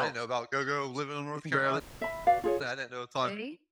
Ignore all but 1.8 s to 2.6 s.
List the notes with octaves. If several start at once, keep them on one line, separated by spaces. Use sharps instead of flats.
E5 B5
F#4 B4 D5 F5
F4 G#4 C#5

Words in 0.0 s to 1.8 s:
didn't know about Go Go living in North Barely.